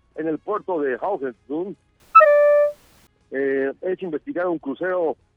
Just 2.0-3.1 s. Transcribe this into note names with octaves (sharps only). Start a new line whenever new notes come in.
E6
D#5
D5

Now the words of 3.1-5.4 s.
eh, es investigado un crucero